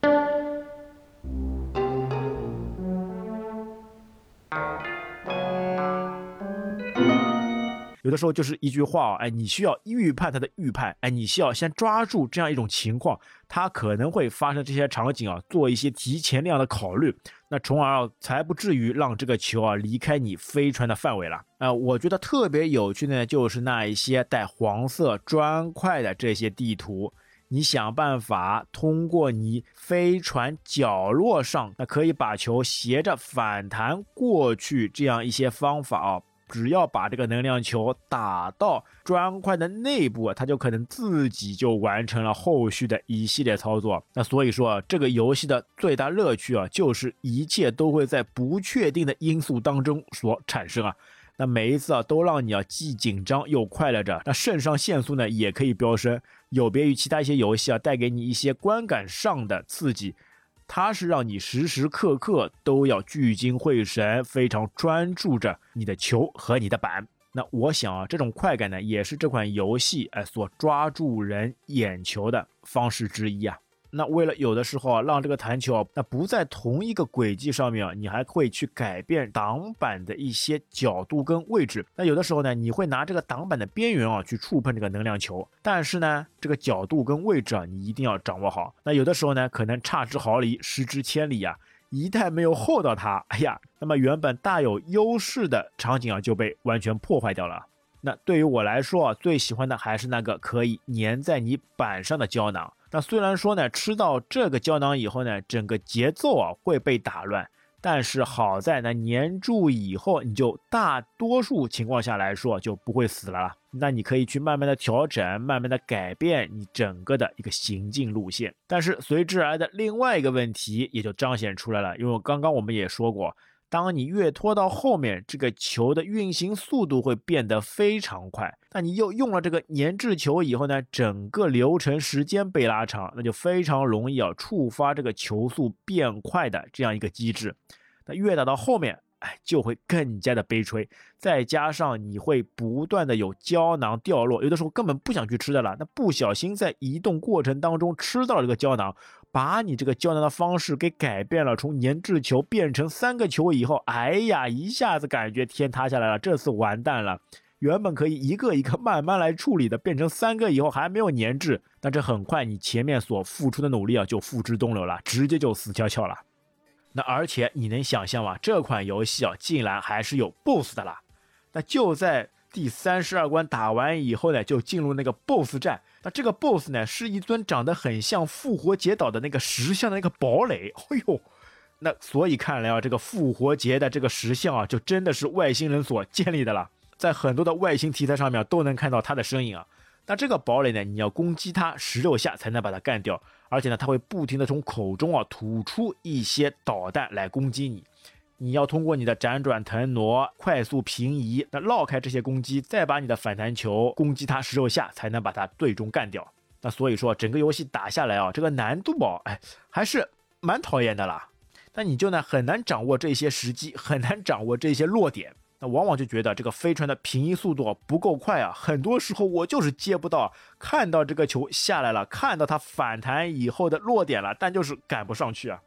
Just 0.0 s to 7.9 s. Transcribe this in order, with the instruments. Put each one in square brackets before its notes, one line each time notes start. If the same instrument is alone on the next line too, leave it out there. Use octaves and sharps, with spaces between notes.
[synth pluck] D4
[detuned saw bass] C2
[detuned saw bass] C3 [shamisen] B3 G4 C5
[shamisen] G#4 A#4
[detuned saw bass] A#1
F#3
A3
[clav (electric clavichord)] D2 D#3
F4 B4
[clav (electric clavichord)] C#2 B2 G#5 [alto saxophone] F#3
[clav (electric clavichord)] D3
[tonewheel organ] G3 G#3
B4
[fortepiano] C3 B3 F4 [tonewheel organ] A#3 F#5
[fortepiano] D#5